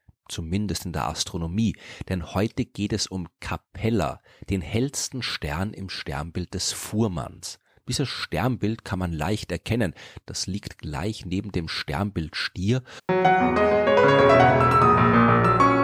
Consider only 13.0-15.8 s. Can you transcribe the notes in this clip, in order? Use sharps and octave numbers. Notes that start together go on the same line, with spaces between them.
F#3
F#3 F#5
E2
G#3 D#5
G#3
G#3 C#5
B4
C#3
C#5
E1 C#5
E5
E1
F#5
E1
E6
E1
E6
A#1 D#6
A#1
A#2
A#1
F#3 E6
C#4 C#6